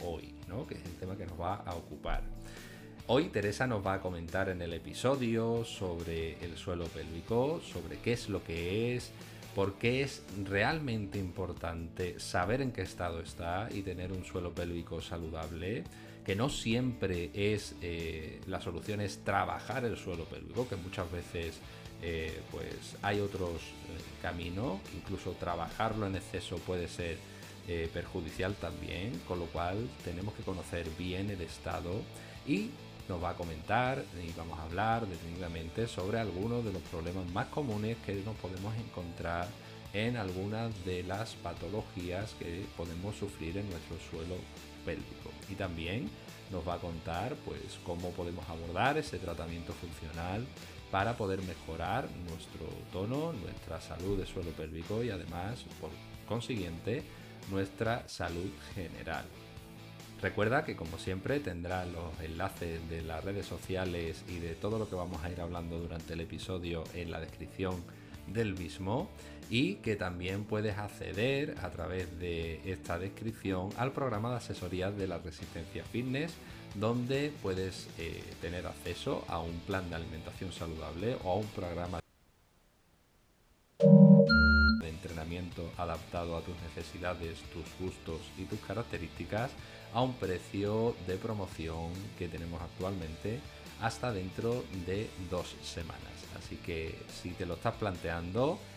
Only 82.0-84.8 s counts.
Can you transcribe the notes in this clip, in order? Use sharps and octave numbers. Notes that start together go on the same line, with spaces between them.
D#3 F#3 G3
D2 F6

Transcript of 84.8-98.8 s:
de entrenamiento adaptado a tus necesidades, tus gustos y tus características a un precio de promoción que tenemos actualmente hasta dentro de dos semanas. Así que si te lo estás planteando,